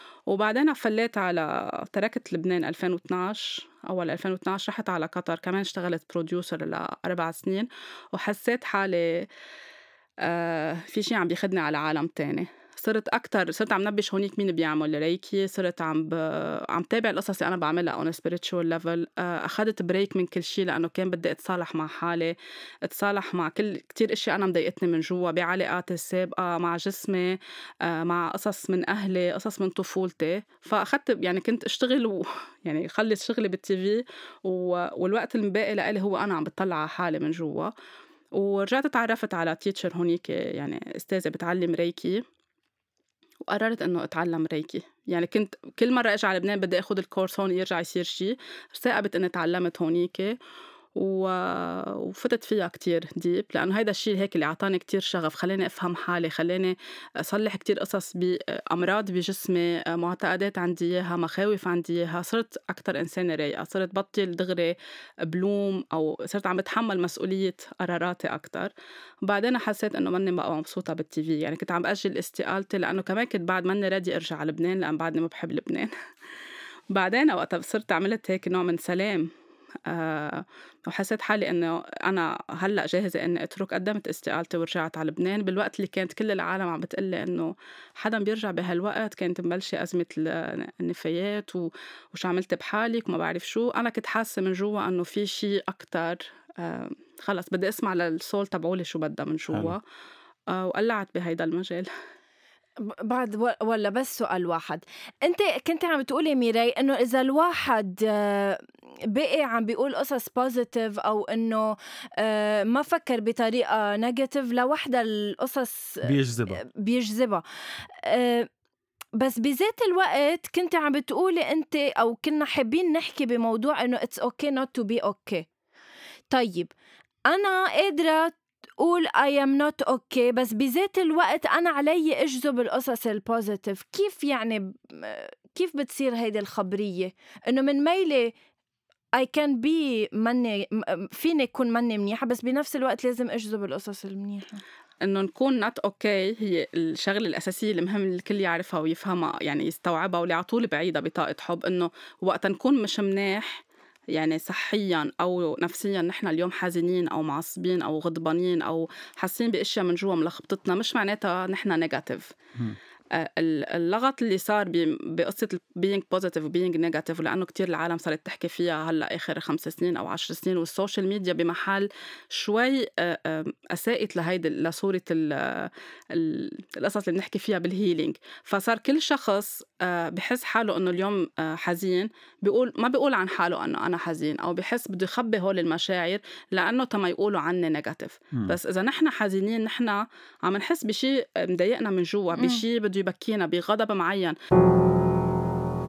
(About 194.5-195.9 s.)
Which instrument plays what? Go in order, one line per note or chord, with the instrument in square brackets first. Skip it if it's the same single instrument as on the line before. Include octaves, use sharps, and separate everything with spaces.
[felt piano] E1 F3 F#3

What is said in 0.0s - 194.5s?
وبعدين فليت على تركت لبنان 2012 أول 2012 رحت على قطر كمان اشتغلت producer لأربع سنين وحسيت حالي آه في شيء عم بياخدني على عالم تاني. صرت أكثر صرت عم نبش هونيك مين بيعمل ريكي صرت عم ب... عم تابع القصص اللي أنا بعملها on spiritual level أخذت break من كل شيء لأنه كان بدي أتصالح مع حالي أتصالح مع كل كتير إشياء أنا مضايقتني من جوا بعلاقاتي السابقة مع جسمي آه، مع قصص من أهلي قصص من طفولتي. فأخذت يعني كنت أشتغل و... يعني خلص شغلي بال TV و... والوقت الباقي لإلي هو أنا عم بطلع على حالي من جوا. ورجعت تعرفت على teacher هونيك يعني أستاذة بتعلم ريكي. وقررت إنه أتعلم ريكي يعني كنت كل مرة أجي على لبنان بدي اخذ ال course هون يرجع يصير شيء ثاقبة إني تعلمت هونيك. وفتت فيها كتير deep لأنه هيدا الشيء هيك اللي أعطاني كتير شغف خلاني أفهم حالي خلاني أصلح كتير قصص بأمراض بجسمي معتقدات عندي إياها مخاوف عندي إياها صرت أكتر إنسانة رايقة صرت بطل دغري بلوم أو صرت عم بتحمل مسؤولية قراراتي أكتر. وبعدين حسيت إنه ماني بقى مبسوطة بالتي في يعني كنت عم بأجل استقالتي لأنه كمان كنت بعد ماني رادي أرجع على لبنان لأن بعدني ما بحب لبنان. بعدين وقتها صرت عملت هيك نوع من سلام. وحسيت حالي إنه أنا هلأ جاهزة إني أترك. قدمت استقالتي ورجعت على لبنان. بالوقت اللي كانت كل العالم عم بتقلي إنه حدا بيرجع بهالوقت كانت مبلشة أزمة النفايات وشو عملت بحالك وما بعرف شو. أنا كنت حاسة من جوا إنه في شيء أكثر آه خلص بدي أسمع لل soul تبعولي شو بدها من جوا. آه وقلعت بهيدا المجال. بعد ولا بس سؤال واحد. انت كنت عم تقولي ميراي إنه إذا الواحد آه، بقي عم بيقول قصص positive أو إنه آه، ما فكر بطريقة negative لوحدها القصص بيجذبها. بيجذبها. آه، بس بذات الوقت كنت عم بتقولي أنت أو كنا حابين نحكي بموضوع إنه it's okay not to be okay طيب أنا قادرة تقول I am not okay. بس بذات الوقت أنا علي أجذب القصص ال positive كيف يعني كيف بتصير هيدي الخبرية؟ إنه من ميلي I can be مني فيني أكون مني منيحة بس بنفس الوقت لازم أجذب القصص المنيحة. إنه نكون not okay okay هي الشغلة الأساسية اللي الكل يعرفها ويفهمها يعني يستوعبها واللي على طول بعيدها بطاقة حب إنه وقت نكون مش مناح يعني صحيا أو نفسيا نحن اليوم حزينين أو معصبين أو غضبانين أو حاسين بأشياء من جوا ملخبطتنا مش معناتها نحن negative آه، اللغط اللي صار بقصة being positive و being negative لأنه كتير العالم صارت تحكي فيها هلأ آخر خمس سنين أو عشر سنين وال social media بمحل شوي آه، أساءت لهيدي لصورة القصص اللي بنحكي فيها بال healing فصار كل شخص بحس حاله إنه اليوم حزين. بيقول ما بيقول عن حاله إنه أنا حزين أو بحس بده يخبي هول المشاعر لأنه تما يقولوا عني negative بس إذا نحن حزينين نحن عم نحس بشيء مضايقنا من جوا بشيء بده يبكينا بغضب معين